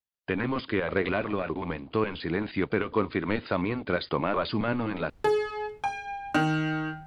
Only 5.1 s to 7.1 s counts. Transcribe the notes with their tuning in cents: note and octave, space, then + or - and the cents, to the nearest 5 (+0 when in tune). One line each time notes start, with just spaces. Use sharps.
G#4 +30
G5 +35
D#3 +0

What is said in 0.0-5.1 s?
Tenemos que arreglarlo, argumentó en silencio pero con firmeza mientras tomaba su mano en la